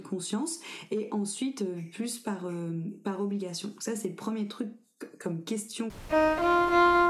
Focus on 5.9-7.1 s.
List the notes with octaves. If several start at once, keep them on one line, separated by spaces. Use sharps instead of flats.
D#4
F4
F4